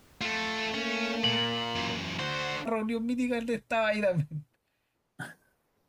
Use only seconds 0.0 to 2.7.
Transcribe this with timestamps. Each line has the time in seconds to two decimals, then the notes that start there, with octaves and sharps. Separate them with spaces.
0.21 A3 F4 A4
0.74 A#3 C#4
1.24 A#2 F#7
1.75 F#2 E3
2.19 D3 F#4 C5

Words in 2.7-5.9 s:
reunión mítica, él estaba ahí también.